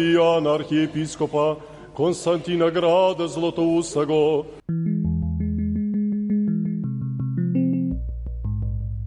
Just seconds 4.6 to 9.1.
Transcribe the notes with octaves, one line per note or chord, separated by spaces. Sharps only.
E3
G#3
E2
E2
G#3
G#3
G#3
G#3
G#3
G#3
E3
G#3
C3
C3
C3
F3
C4
C4
A#1
A#1
A#1
G#2
A#1
A#1